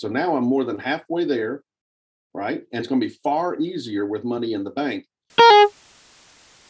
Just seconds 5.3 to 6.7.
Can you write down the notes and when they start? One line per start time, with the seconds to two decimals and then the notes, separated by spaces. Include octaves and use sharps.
5.39 A#4
5.50 G#4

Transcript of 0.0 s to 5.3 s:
So now I'm more than halfway there, right? And it's going to be far easier with money in the bank